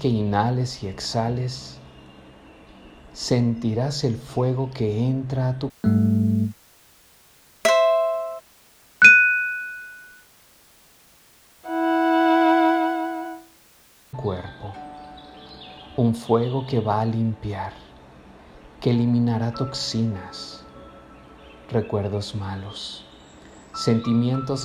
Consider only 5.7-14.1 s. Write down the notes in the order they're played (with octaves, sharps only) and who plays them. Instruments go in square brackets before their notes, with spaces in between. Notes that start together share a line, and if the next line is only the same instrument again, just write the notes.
[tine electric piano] G#2 G3 A3
[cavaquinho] C5 E5
[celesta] F#6 D#7
[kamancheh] E4 F#5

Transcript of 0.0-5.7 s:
que inhales y exhales, sentirás el fuego que entra a tu